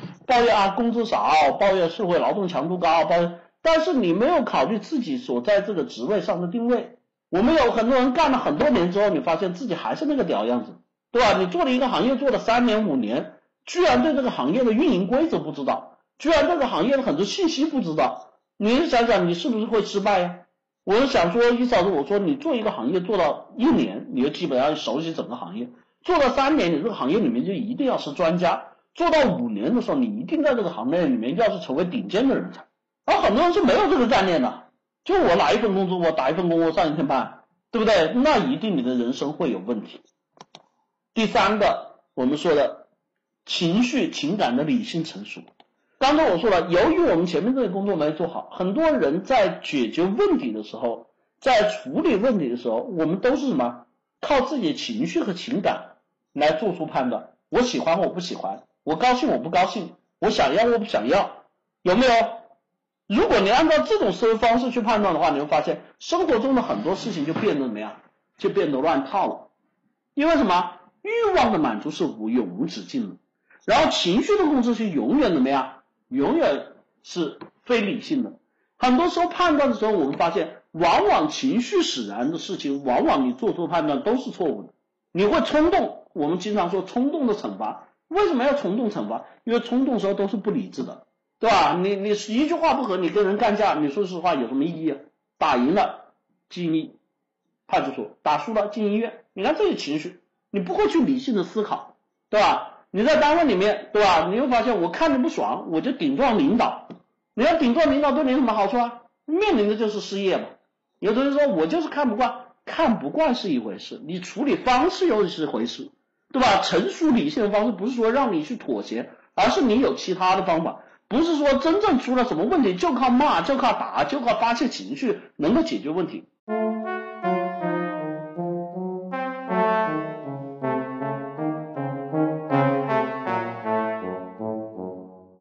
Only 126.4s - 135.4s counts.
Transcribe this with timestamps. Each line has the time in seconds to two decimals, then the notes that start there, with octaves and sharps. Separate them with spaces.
126.49 A3 F4
126.85 F#4
127.23 F#3 F4
127.61 F3 D#4
127.99 D#3
128.37 F3
128.74 F#3
129.12 C4
129.49 F#3 A3
129.86 D#3
130.25 C#3
130.62 C3 A3
131.00 C#3 A3
131.37 D#3 A#3
131.76 C#3 C4
132.12 D#3 C#4
132.50 C#3 C4
132.88 C3 A3
133.26 A#2 F#3
133.64 A2 A3
134.01 F#2
134.39 A2
134.76 F#2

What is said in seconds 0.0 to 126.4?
抱怨啊，工资少，抱怨社会劳动强度高，抱怨。但是你没有考虑自己所在这个职位上的定位。我们有很多人干了很多年之后，你发现自己还是那个屌样子，对吧？你做了一个行业做了三年五年，居然对这个行业的运营规则不知道，居然这个行业的很多信息不知道，你想想，你是不是会失败呀？我是想说，意思是我说你做一个行业做到一年，你就基本上熟悉整个行业。做到三年，你这个行业里面就一定要是专家；做到五年的时候，你一定在这个行业里面要是成为顶尖的人才。而很多人是没有这个概念的，就我拿一份工资，我打一份工，我上一天班，对不对？那一定你的人生会有问题。第三个，我们说的情绪情感的理性成熟。刚才我说了，由于我们前面这个工作没做好，很多人在解决问题的时候，在处理问题的时候，我们都是什么？靠自己的情绪和情感。来做出判断，我喜欢我不喜欢，我高兴我不高兴，我想要我不想要，有没有？如果你按照这种思维方式去判断的话，你会发现生活中的很多事情就变得怎么样？就变得乱套了。因为什么？欲望的满足是无永无止境的，然后情绪的控制是永远怎么样？永远是非理性的。很多时候判断的时候，我们发现，往往情绪使然的事情，往往你做出判断都是错误的，你会冲动。我们经常说冲动的惩罚，为什么要冲动惩罚？因为冲动时候都是不理智的，对吧？你你一句话不合，你跟人干架，你说实话有什么意义？打赢了进派出所，打输了进医院。你看这些情绪，你不会去理性的思考，对吧？你在单位里面，对吧？你会发现，我看着不爽，我就顶撞领导。你要顶撞领导对你有什么好处啊？面临的就是失业嘛。有的人说我就是看不惯，看不惯是一回事，你处理方式又是一回事。对吧？成熟理性的方式不是说让你去妥协，而是你有其他的方法，不是说真正出了什么问题就靠骂、就靠打、就靠发泄情绪能够解决问题，